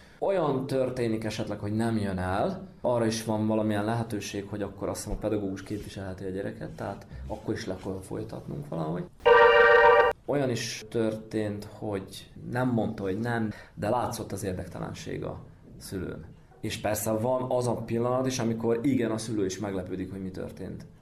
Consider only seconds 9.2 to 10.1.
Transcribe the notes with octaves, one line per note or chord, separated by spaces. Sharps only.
A#4 B4 D5 G5 A#5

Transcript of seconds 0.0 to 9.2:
Olyan történik esetleg, hogy nem jön el, arra is van valamilyen lehetőség, hogy akkor azt hiszem a pedagógus képviselheti a gyereket, tehát akkor is le kell folytatnunk valahogy.